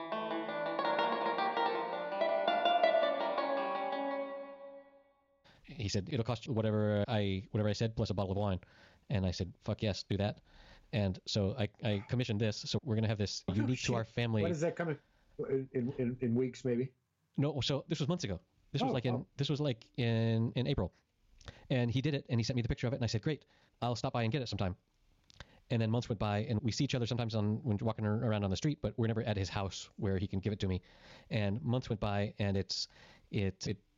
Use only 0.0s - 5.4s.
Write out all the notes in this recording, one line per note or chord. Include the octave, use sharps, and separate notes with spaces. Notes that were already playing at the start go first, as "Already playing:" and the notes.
Already playing: E3
A3
E3
D4
E3
C#5
D4 A#4
A#4
A#3
C#5
F3 A#4
A#3 G4
F3 A#4
A4
F3
D4
G3
E5
D4
D4 F5
D4 F5
D4 E5
C#4 D5
G3 A#4
C#4 C#5
G3
C#4
C#4
C#4